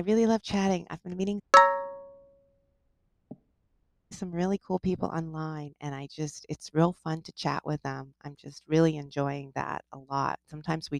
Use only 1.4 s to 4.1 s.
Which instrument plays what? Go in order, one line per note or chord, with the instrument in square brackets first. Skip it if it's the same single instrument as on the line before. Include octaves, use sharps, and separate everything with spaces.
[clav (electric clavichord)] C#5 A#5 [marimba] E6